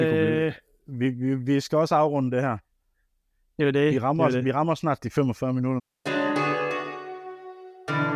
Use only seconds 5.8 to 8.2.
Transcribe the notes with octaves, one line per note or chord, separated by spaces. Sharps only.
F#3 G#3 D4
D3 B3 F#4 G#4
F#4
B2 D3 E3